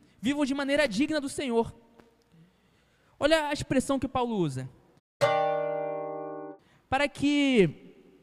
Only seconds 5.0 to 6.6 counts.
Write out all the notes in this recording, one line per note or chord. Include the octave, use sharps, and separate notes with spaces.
D#3 D4 G4 D5